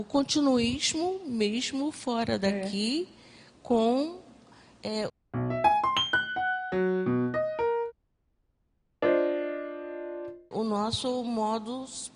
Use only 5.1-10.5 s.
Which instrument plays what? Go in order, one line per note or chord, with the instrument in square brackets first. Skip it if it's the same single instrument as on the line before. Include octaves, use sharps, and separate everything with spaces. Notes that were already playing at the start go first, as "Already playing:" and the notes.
[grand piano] B1
E5
G#5
C6
G7
F#6
F#5
F#3
B2
D#5
A#4
[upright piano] D4 F4 C5 D#5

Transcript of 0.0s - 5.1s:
o continuismo mesmo fora daqui. É com é,